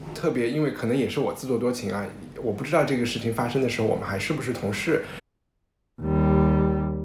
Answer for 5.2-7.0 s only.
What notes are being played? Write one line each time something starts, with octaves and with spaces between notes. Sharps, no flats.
D#2 G3